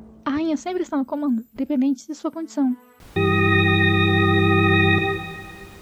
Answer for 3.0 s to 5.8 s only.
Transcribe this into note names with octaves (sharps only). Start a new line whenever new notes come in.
G2 E3 G4 D#6 A#6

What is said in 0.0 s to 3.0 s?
A rainha sempre está no comando, independente de sua condição.